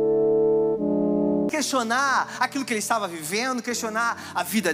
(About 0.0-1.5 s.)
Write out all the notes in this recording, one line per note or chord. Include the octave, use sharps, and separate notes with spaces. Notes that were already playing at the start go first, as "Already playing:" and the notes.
Already playing: D3 A3 E4 A4
F3 G#3 D4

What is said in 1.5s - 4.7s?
questionar aquilo que ele estava vivendo, questionar a vida